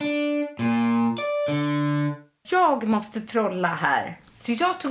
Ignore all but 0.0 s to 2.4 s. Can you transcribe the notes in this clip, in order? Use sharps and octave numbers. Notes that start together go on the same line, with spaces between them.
D4
A#2
D5
D3